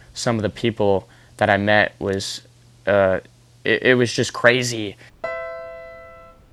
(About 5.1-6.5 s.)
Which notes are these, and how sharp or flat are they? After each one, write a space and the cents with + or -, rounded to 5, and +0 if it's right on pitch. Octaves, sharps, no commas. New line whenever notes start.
C5 -25 E5 +10